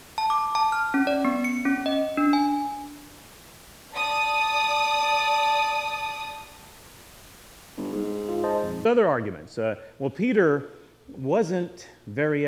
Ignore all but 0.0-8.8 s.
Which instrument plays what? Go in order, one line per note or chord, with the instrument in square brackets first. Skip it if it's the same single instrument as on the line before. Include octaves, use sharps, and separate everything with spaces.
[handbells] A5
D6
A5
F6
C#4
D5
B3
C#7
C#4
D#5
D4
G#5
[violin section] D5 D#6 [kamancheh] A5
[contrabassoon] G1
G#2
[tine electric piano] G1 F4
C5 D#5 A5
A#1 F2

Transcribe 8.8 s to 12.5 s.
other arguments. Uh, well, Peter wasn't very